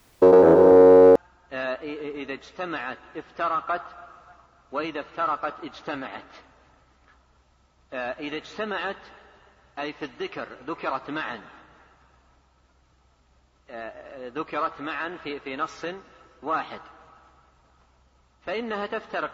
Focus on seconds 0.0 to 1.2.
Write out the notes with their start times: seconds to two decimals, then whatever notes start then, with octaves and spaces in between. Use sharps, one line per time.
0.22 F#2
0.33 F#2
0.43 E2
0.55 F#2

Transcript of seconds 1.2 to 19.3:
آه، إذا اجتمعت افترقت وإذا افترقت اجتمعت. آه، إذا اجتمعت أي في الذكر ذكرت معا. آه، ذكرت معا في في نص واحد. فإنها تفترق